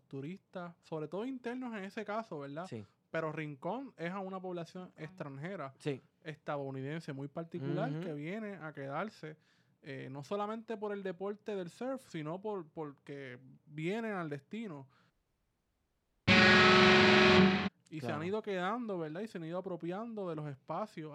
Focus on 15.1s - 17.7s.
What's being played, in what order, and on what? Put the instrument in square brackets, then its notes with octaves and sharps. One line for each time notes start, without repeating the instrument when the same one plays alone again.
[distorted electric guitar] F#3 G#3